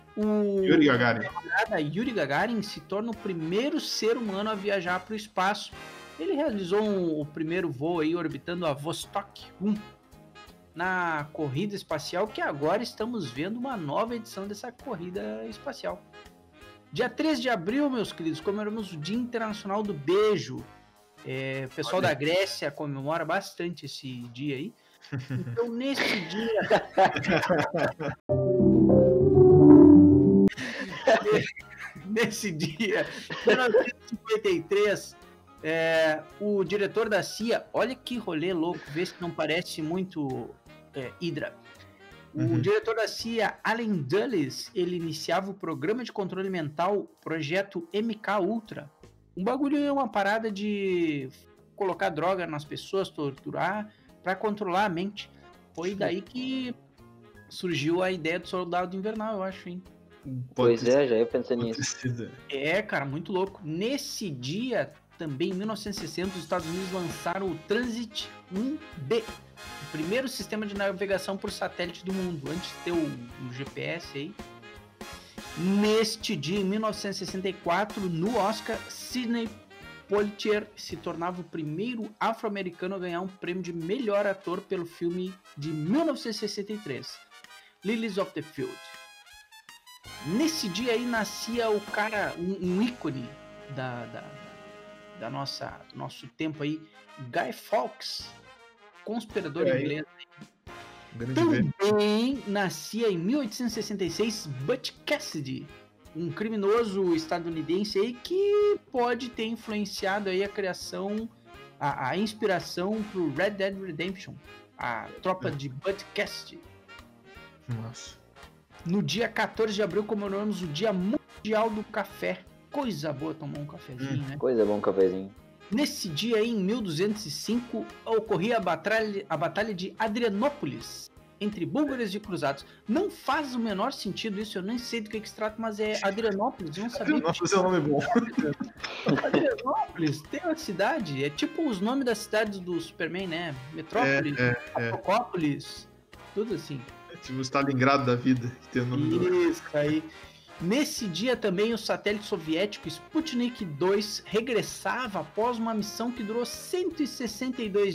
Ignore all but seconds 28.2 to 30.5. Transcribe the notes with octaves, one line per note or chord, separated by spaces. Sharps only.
C3 D5
F#3
C2
C2
C3 C5
F#3
D2 G4
D2 F#4
D3 F#4
D4
F#3 E4
F#2 D4
F#2
C3
G3